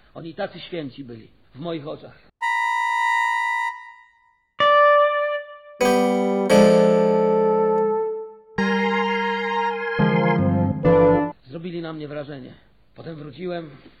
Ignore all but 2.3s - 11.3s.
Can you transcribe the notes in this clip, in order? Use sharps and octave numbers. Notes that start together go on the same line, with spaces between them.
A#5 B5
D5
G3 B3 G4
F3 G#3 D4 A4
G3 A#4 G#5 A#5 C6
D3 E3 F3 G#3
G2 C4
G1 E3 F3 D4 F4 A4 B4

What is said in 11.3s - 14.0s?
Zrobili na mnie wrażenie. Potem wróciłem,